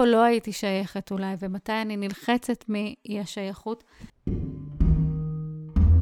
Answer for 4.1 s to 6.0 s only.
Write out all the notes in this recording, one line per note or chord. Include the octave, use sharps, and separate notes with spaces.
D3
D#3
E2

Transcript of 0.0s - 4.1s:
לא הייתי שייכת אולי, ומתי אני נלחצת מאי השייכות,